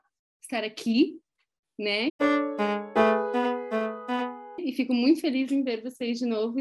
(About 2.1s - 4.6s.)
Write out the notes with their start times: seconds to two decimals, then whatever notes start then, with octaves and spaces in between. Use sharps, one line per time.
2.20 D4 A4 C#5
2.59 G#3
2.96 A3 G#4 B4
3.34 B3
3.71 A3
4.09 B3